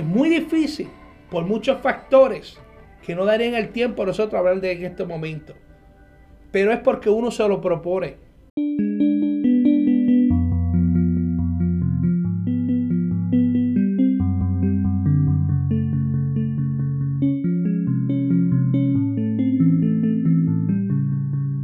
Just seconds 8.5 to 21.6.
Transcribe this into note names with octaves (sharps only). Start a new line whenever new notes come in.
D4
G#3
D4
D4
B3
D4
B3
B3
F2
F2
F3
F3
F3
F2
F3
C3
F3
G#2
B3
B3
F3
G#2
B3
B3
G3
C4
F#2
F#2
G3
F#2
D3
F#2
C#3
A3
C#3
C#3
A3
C#3
C#3
C#3
C#4
F3
G#3
C3
C#4
F3
C3
C#4
A2
A3
C4
E3
A3
A3
E3
A2
G3
C#3
C#3
C#3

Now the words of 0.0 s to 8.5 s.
muy difícil por muchos factores que no darían el tiempo a nosotros hablar de en este momento. Pero es porque uno se lo propone.